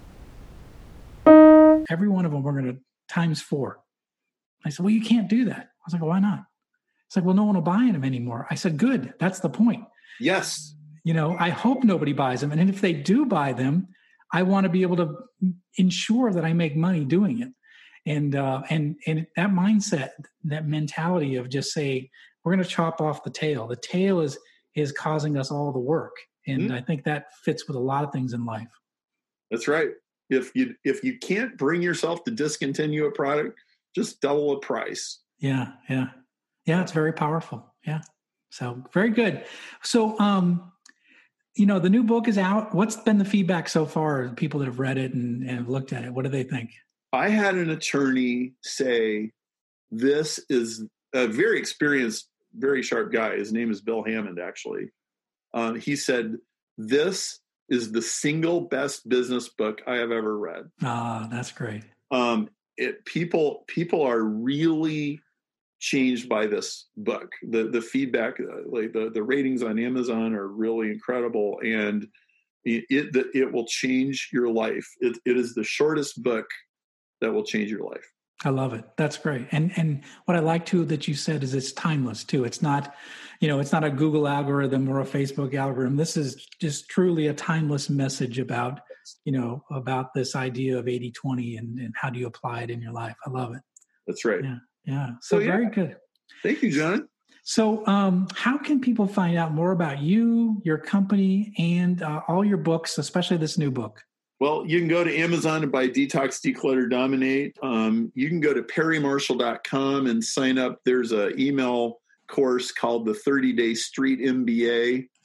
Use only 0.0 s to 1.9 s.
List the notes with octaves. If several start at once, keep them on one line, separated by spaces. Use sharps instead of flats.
D#4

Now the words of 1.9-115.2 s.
Every one of them, we're going to times four. I said, well, you can't do that. I was like, why not? It's like, well, no one will buy them anymore. I said, good. That's the point. Yes. You know, I hope nobody buys them. And if they do buy them, I want to be able to ensure that I make money doing it. And uh, and and that mindset, that mentality of just say we're going to chop off the tail. The tail is is causing us all the work, and Mhm. I think that fits with a lot of things in life. That's right. If you if you can't bring yourself to discontinue a product, just double the price. Yeah, yeah, yeah. It's very powerful. Yeah. So very good. So, um, you know, the new book is out. What's been the feedback so far? People that have read it and, and have looked at it, what do they think? I had an attorney say, "This is a very experienced, very sharp guy. His name is Bill Hammond. Actually, um, he said this is the single best business book I have ever read. Ah, that's great. Um, it people people are really changed by this book. The the feedback, uh, like the the ratings on Amazon, are really incredible, and it it, it will change your life. It, it is the shortest book that will change your life. I love it. That's great. And and what I like too that you said is it's timeless too. It's not, you know, it's not a Google algorithm or a Facebook algorithm. This is just truly a timeless message about, you know, about this idea of 80-20 and, and how do you apply it in your life. I love it. That's right. Yeah. Yeah. So So, yeah. very good. Thank you, Jon. So, um, how can people find out more about you, your company, and uh, all your books, especially this new book? Well, you can go to Amazon and buy Detox, Declutter, Dominate. Um, you can go to perrymarshall.com and sign up. There's an email course called the 30 Day Street MBA.